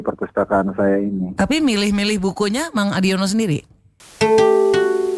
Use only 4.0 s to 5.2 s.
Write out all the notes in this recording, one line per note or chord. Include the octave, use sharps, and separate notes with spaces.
A3
G4
F#4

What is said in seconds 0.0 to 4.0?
perpustakaan saya ini. Tapi milih-milih bukunya Mang Adiono sendiri.